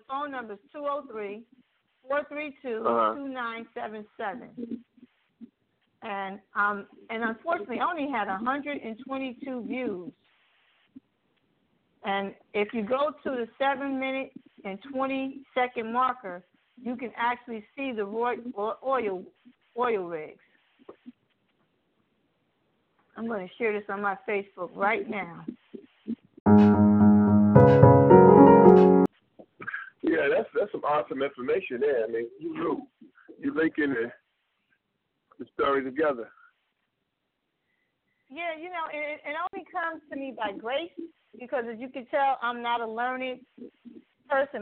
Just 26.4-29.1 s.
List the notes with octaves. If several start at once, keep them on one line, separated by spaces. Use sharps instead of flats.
G#2 G#4
G#2
G#2
G#2
C#3 B4
C#3
F#3 A#4
G#4
C#4
A#4
F#3 G#4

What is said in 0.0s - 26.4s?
phone number is two zero three four three two Uh-huh. two nine seven seven. And um and unfortunately, I only had 122 views. And if you go to the seven minute and 20 second marker, you can actually see the oil oil rigs. I'm going to share this on my Facebook right now.